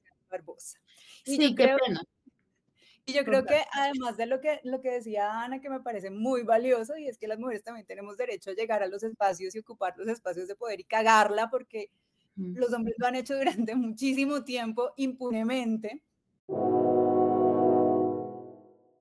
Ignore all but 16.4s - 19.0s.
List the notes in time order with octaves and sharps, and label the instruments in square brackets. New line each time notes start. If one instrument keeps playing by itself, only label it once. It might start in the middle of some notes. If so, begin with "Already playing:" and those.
[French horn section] G#2 B2 D#3 E4 F#4